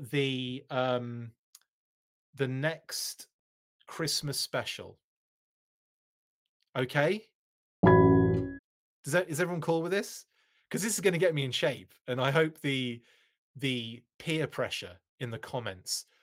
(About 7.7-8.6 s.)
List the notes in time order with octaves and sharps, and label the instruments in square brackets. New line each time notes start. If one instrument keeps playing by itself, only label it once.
[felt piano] A1 F#2 F#4 B5 G#6